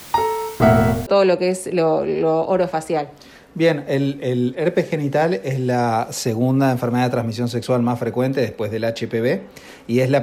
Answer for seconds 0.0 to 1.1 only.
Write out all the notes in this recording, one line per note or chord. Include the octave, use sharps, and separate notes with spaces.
A4 A#5
E1 A2 A#3 A#4 E5 F#5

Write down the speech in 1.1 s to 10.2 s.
todo lo que es lo, orofacial. Bien, el, herpes genital es la segunda enfermedad de transmisión sexual más frecuente después del HPV y es la